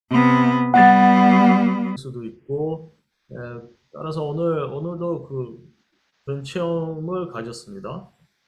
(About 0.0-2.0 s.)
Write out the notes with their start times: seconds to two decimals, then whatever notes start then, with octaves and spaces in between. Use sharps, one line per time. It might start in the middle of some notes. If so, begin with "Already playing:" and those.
0.10 C3 B3
0.74 G3 B3 F#5 A6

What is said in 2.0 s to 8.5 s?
수도 있고, 에, 따라서 오늘, 오늘도 그, 그런 체험을 가졌습니다.